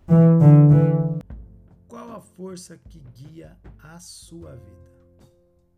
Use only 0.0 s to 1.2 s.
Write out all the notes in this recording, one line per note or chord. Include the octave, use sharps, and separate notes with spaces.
E3
D3
E3